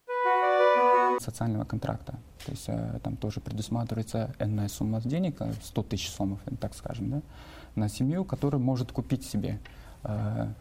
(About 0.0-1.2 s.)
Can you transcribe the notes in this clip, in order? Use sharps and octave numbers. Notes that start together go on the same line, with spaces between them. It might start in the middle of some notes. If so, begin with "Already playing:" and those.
B4
F#4
D5
B4
B3
F#4